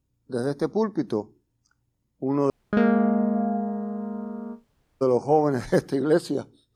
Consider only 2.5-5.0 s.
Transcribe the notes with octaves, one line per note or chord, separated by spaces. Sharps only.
G#3 A#3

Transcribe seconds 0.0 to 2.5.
desde este púlpito, uno